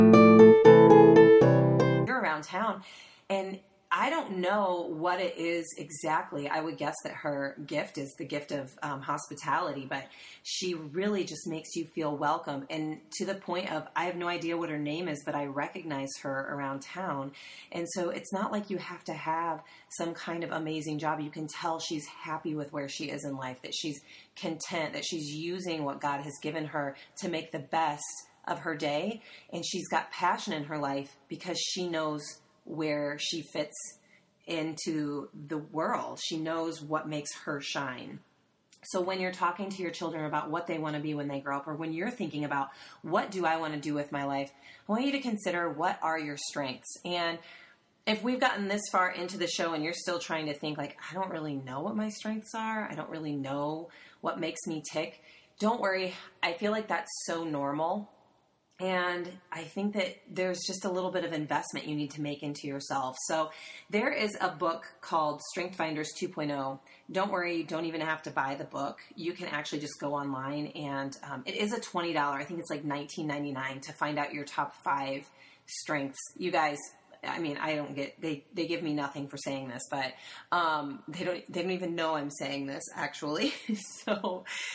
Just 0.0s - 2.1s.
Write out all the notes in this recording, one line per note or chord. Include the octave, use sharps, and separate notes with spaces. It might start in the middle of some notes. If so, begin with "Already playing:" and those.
Already playing: A2 F3 A3
D5
A4
C3 E3 A3 A4
G#4
A4
C3 E3 G3 C#5
C5